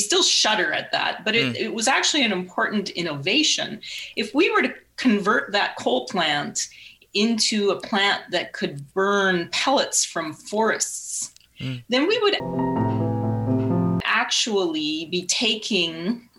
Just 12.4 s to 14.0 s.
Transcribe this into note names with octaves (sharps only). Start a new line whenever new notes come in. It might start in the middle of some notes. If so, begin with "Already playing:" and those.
Already playing: C3 E3 F3 A#5
C3
A#5
A2 A#5
E3
A2
C3
F3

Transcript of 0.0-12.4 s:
still shudder at that, but it, hmm. it was actually an important innovation. If we were to convert that coal plant into a plant that could burn pellets from forests, hmm. then we would